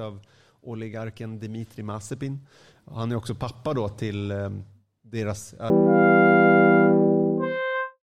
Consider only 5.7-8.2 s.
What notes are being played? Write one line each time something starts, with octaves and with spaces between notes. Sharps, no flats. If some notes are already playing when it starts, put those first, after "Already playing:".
Already playing: E3 G3 B3
F5
C5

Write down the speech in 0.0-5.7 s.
av oligarken Dmitri Mazepin. Han är också pappa då till eh, deras,